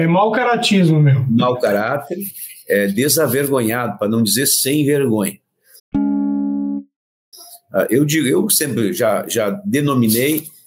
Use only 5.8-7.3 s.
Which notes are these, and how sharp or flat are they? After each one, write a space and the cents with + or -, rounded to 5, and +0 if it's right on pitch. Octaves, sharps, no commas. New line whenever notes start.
G#3 +0 C#4 +25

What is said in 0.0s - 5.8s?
É, é mau caratismo mesmo. Mau caráter, é desavergonhado, para não dizer sem vergonha.